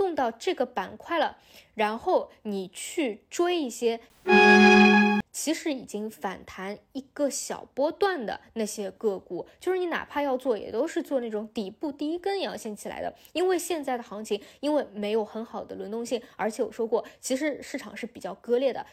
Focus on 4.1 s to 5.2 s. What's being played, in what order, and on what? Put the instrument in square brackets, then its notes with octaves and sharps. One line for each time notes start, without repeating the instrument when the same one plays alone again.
[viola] G#3 G#5 [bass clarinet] F#4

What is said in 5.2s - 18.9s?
其实已经反弹一个小波段的那些个股，就是你哪怕要做，也都是做那种底部第一根阳线起来的。因为现在的行情，因为没有很好的轮动性，而且我说过，其实市场是比较割裂的。